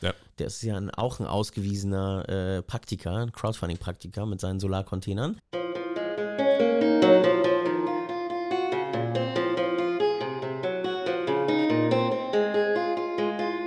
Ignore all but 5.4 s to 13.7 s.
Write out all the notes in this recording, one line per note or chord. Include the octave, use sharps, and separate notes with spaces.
F3
F3
G#3
G#3
C#4
A#3
D#4
F#3
F3
F3
D#3
F4
F4
F4
F#4
C#3
A#2
C4
F3
F3
F4
G#4
C3
C3
F#3
F#4
F3
C#3
D#4
A#2
C4
C4
G#3
G#4
F4
F4
G#3
F4